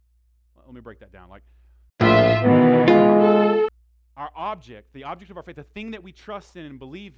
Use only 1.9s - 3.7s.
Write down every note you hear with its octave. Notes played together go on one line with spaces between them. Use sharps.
A#1 A2 F4 E5
B2 D#3 E3 B3
G#3 F4
A4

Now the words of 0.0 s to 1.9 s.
Let me break that down. Like,